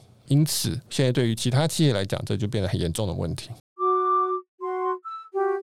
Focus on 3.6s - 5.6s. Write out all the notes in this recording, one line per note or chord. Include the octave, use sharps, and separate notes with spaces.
F#4 D6
F#4 C6
E6
F#4 G4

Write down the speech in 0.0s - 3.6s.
因此，现在对于其他企业来讲，这就变得很严重的问题。